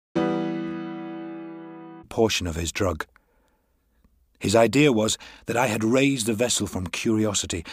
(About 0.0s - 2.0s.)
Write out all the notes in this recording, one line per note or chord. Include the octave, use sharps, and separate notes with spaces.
E3 G3 B3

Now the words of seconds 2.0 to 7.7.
portion of his drug. His idea was that I had raised the vessel from curiosity,